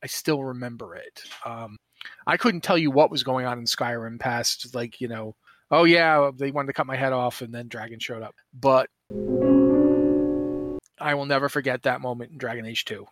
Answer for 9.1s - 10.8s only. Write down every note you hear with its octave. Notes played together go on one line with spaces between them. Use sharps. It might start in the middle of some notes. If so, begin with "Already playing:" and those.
Already playing: B2 G#3 C4
B2 C4
C#4
C4
B3 D4
D4